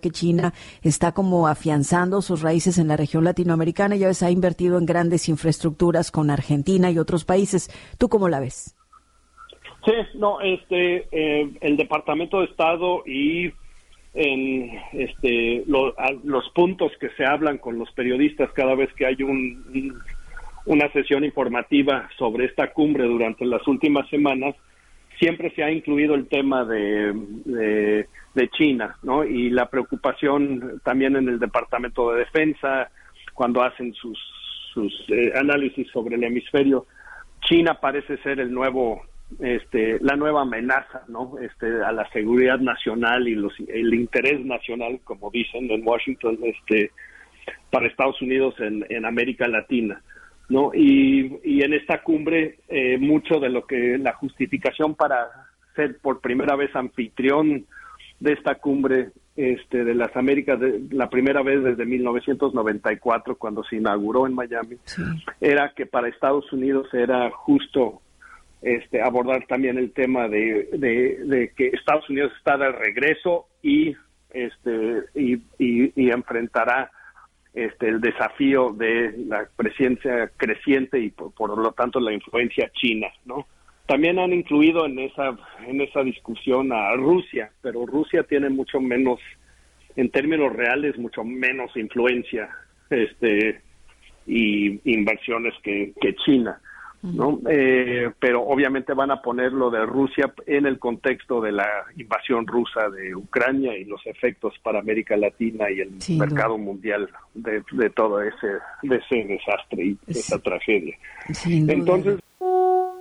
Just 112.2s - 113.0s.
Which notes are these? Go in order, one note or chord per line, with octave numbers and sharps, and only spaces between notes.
F#4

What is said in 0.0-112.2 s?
que China está como afianzando sus raíces en la región latinoamericana? Ya ves, ha invertido en grandes infraestructuras con Argentina y otros países. ¿Tú cómo la ves? Sí, no, este, eh, el Departamento de Estado y en este los puntos que se hablan con los periodistas cada vez que hay un, una sesión informativa sobre esta cumbre durante las últimas semanas siempre se ha incluido el tema de, de, de China, ¿no? Y la preocupación también en el Departamento de Defensa, cuando hacen sus, sus eh, análisis sobre el hemisferio. China parece ser el nuevo este, la nueva amenaza ¿no? este, a la seguridad nacional y los, el interés nacional, como dicen en Washington, este, para Estados Unidos en, en América Latina. ¿no? Y, y en esta cumbre, eh, mucho de lo que la justificación para ser por primera vez anfitrión de esta cumbre este, de las Américas, de, la primera vez desde 1994, cuando se inauguró en Miami, era que para Estados Unidos era justo este, abordar también el tema de, que Estados Unidos está de regreso y este y, enfrentará este el desafío de la presencia creciente y por, lo tanto la influencia china, ¿no? También han incluido en esa en esa discusión a Rusia, pero Rusia tiene mucho menos en términos reales mucho menos influencia este y inversiones que China. ¿No? Eh, pero obviamente van a poner lo de Rusia en el contexto de la invasión rusa de Ucrania y los efectos para América Latina y el mercado mundial de, todo ese, de ese desastre y esa tragedia. Entonces